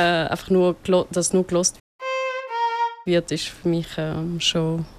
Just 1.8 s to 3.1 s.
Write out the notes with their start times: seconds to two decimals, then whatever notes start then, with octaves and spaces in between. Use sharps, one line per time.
2.02 C5
2.49 A#4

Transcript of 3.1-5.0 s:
wird, ist für mich ähm, schon